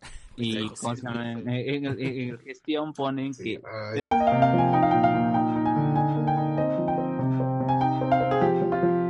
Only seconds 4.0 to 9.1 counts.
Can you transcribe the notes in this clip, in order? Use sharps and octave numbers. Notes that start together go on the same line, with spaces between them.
A#3 G5
D#5
C3 F5
F5
F3 G#5
D#4 G5
F5
A#2 G5
F5
A#2
D#4 G5
D#4
G#5
D3
D#4 G#5
A#3
G5
D#4
C4 D#5
F3
G5
C4
C3
C4
C3
G#5
D#4 G5
C4
F5
C4
G#4
F3 G4
F3
F4
F3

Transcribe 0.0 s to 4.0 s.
Y José ¿cómo se llama? en, en- en- gestión ponen Sí, que ay.